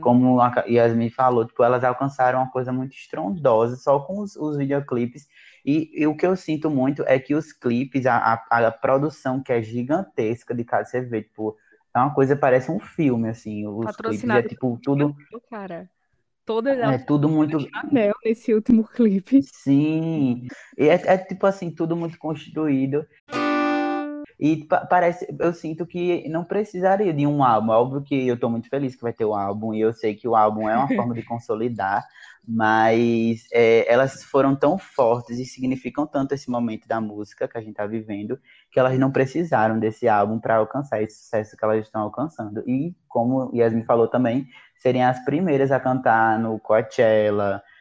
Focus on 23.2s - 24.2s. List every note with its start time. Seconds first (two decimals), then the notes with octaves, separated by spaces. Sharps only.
23.32 B3 D4 F4 G4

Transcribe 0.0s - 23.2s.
como a Yasmin falou, tipo, elas alcançaram uma coisa muito estrondosa só com os, os videoclipes. E, e, o que eu sinto muito é que os clipes, a, a, a produção que é gigantesca de cada você vê, tipo, é uma coisa parece um filme assim, os clipes é tipo tudo cara. Elas é tudo muito Chanel nesse último clipe. Sim, e é, é, tipo assim, tudo muito construído.